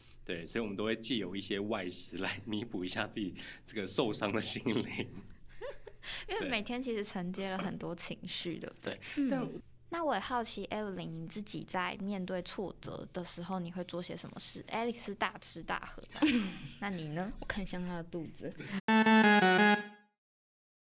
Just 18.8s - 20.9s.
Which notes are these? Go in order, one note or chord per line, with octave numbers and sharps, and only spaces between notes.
A3
A3
G#3
F#3
G#3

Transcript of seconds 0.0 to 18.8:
对，所以我们都会借由一些外食来弥补一下自己这个受伤的心灵。因为每天其实承接了很多情绪，对不对？对。那我也好奇，Evelyn，你自己在面对挫折的时候，你会做些什么事？Alex 是大吃大喝的，那你呢？我看向他的肚子。